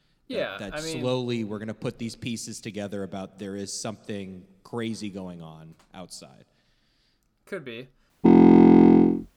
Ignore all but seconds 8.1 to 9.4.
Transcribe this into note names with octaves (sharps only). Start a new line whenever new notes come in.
F1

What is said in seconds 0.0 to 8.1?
That- Yeah, that, I mean- slowly we're going to put these pieces together about there is something crazy going on outside. Could be.